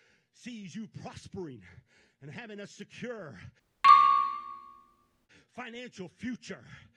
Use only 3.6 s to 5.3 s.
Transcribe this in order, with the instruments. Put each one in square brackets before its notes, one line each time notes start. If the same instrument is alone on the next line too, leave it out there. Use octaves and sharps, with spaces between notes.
[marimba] C#6 D6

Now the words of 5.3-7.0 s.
financial future.